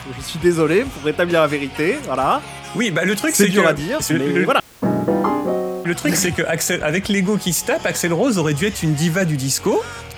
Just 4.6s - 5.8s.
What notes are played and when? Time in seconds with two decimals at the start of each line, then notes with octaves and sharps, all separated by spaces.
4.82 F#2 B2 D3 E3 G#3
5.08 E3 G3 B3 D#4 F4
5.24 C2 D4 G#4 C6
5.45 F#3 C4 F#4 D#5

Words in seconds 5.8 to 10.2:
le truc c'est que Axel, avec l'ego qui se tape, Axel Rose aurait dû être une diva du disco.